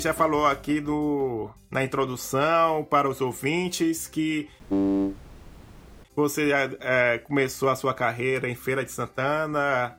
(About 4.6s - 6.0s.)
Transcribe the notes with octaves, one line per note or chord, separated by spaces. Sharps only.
G2